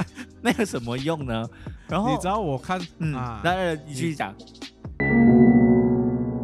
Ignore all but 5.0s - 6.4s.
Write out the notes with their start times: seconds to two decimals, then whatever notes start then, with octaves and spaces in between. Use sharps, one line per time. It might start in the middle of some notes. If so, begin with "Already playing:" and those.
Already playing: C#2 B6
5.09 A#3
5.27 B2
5.46 F#3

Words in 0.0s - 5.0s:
那有什么用呢？然后你知道我看嗯，啊，那你继续讲，